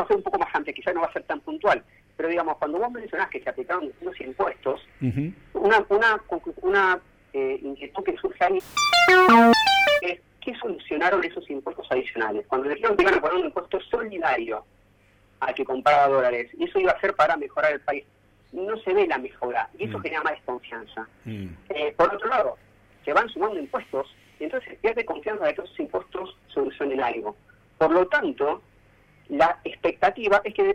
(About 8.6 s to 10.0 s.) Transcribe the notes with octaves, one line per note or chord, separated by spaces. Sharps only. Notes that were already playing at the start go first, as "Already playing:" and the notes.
D6
F5
F#4
A#3
A5
G5
D5